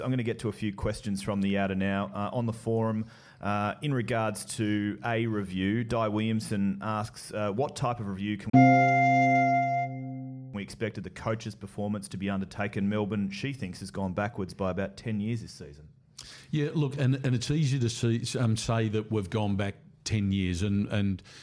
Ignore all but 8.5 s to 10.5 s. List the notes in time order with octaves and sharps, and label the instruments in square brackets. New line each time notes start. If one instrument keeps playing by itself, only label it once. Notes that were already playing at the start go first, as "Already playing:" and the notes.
[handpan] C3 C4 [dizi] F5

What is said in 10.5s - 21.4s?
we expect of the coach's performance to be undertaken? Melbourne, she thinks, has gone backwards by about 10 years this season. Yeah, look, and, and it's easy to see, um, say that we've gone back 10 years. And, and